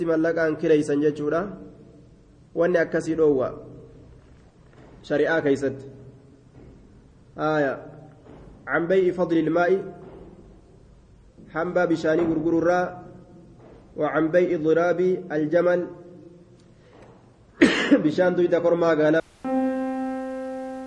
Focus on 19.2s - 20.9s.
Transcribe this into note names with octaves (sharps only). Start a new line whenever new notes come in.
C4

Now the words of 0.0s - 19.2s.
mallaqaan kireeysan jechuudha. Wanni akkasii dhoowwa. Shari'aa keeysatti. عن بيع فضل الماء حنبا بشاني غرغر الراء وعن بيع ضراب الجمل دويدا كرما قالا